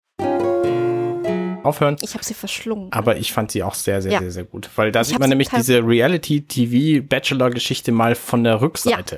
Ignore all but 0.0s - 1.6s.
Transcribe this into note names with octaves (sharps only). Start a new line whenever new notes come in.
C#4 D#4 F4 G4
B4 C#5
B2 D3
F#3 G#4 E5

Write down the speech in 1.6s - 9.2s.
aufhören. Ich habe sie verschlungen. Aber ich fand sie auch sehr, sehr, Ja. sehr, sehr gut. Weil da Ich sieht man nämlich diese Reality-TV-Bachelor-Geschichte mal von der Rückseite.